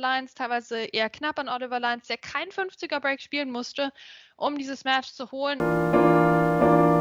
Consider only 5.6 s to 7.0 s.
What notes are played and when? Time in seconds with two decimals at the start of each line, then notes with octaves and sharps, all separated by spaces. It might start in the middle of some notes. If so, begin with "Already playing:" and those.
Already playing: E3 A#3 D4 F4
5.93 E3 A#3 D4 F4
6.59 E3 A#3 D4 F4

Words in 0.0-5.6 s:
Lyons, teilweise eher knapp an Oliver Lyons, der kein 50er Break spielen musste, um dieses Match zu holen.